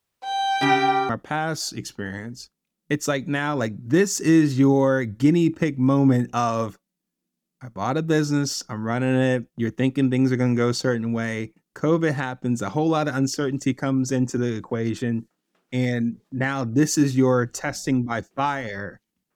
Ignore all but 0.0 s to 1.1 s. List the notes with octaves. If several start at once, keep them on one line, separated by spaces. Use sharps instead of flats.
G5
C#3 G4